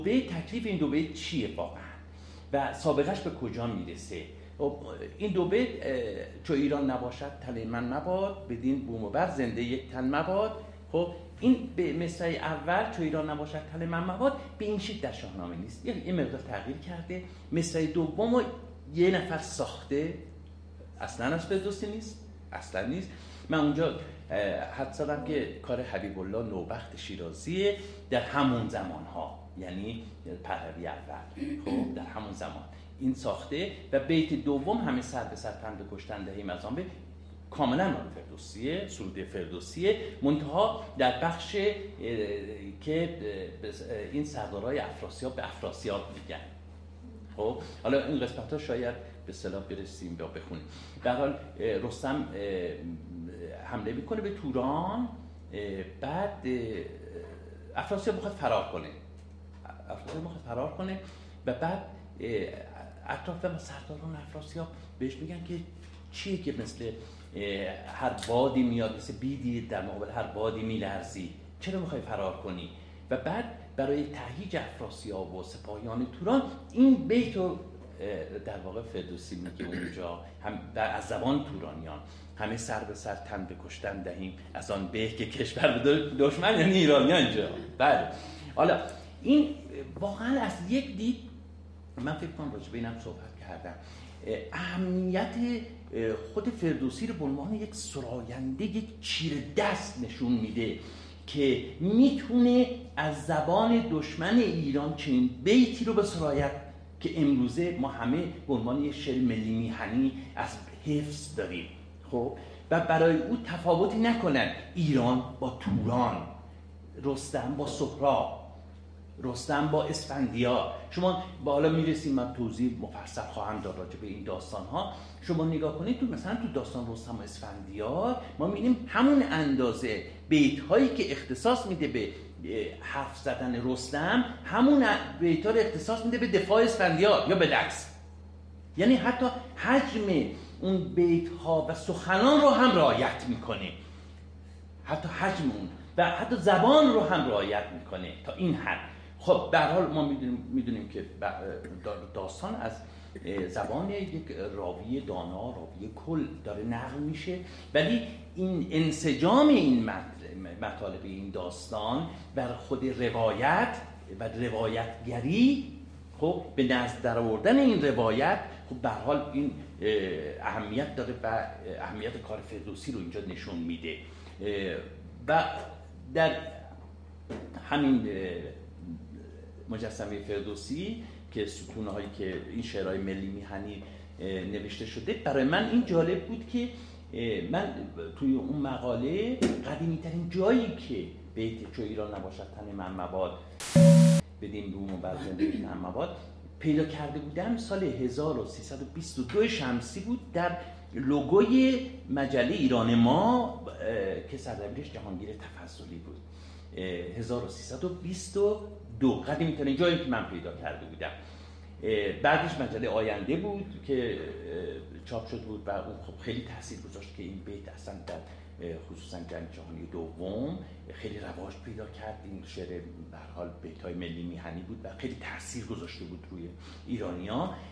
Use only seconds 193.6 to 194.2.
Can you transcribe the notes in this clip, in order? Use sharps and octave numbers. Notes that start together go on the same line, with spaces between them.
E3